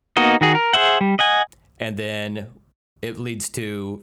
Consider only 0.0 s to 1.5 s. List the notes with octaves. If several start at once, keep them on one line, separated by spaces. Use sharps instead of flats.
A#3 B3 D#4 F#4 D#5
D#3 F#4 G#4
A#4
G#4 C5 E5 F#5
G3
D#5 F#5 G#5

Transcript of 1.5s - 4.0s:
and then it leads to